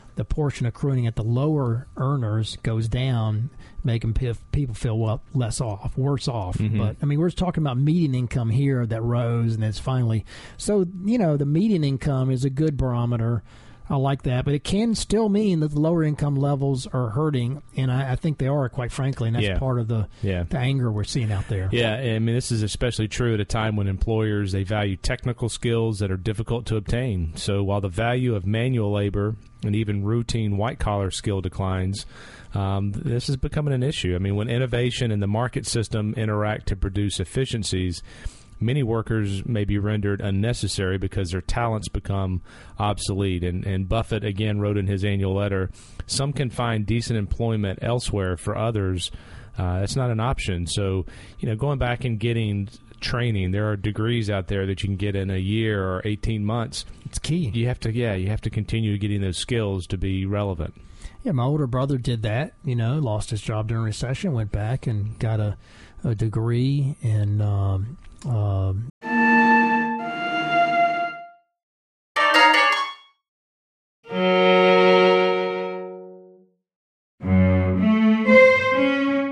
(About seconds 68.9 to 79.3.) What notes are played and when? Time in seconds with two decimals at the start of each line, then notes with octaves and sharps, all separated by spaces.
69.07 A#3 A5
70.04 F5
72.16 A3 D#4 D5 A5
72.34 D#4 C#5 F5 A#5
72.53 D4 G#4 C#5
72.72 C#6
74.09 F#3 A#4
77.22 F#2
77.77 A3
78.29 C5
78.73 C#4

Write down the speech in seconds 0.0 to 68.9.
the portion accruing at the lower earners goes down, making people feel well, less off, worse off. Mm-hmm. But I mean, we're talking about median income here that rose and it's finally so you know the median income is a good barometer I like that, but it can still mean that the lower income levels are hurting, and I, I think they are, quite frankly, and that's yeah. part of the yeah. the anger we're seeing out there. Yeah, I mean, this is especially true at a time when employers they value technical skills that are difficult to obtain. So while the value of manual labor and even routine white collar skill declines, um, this is becoming an issue. I mean, when innovation and the market system interact to produce efficiencies many workers may be rendered unnecessary because their talents become obsolete. And, and Buffett again wrote in his annual letter, some can find decent employment elsewhere. For others, uh, it's not an option. So, you know, going back and getting training. There are degrees out there that you can get in a year or 18 months. It's key. You have to, yeah, you have to continue getting those skills to be relevant. Yeah, my older brother did that. You know, lost his job during recession, went back and got a, a degree in um, uh,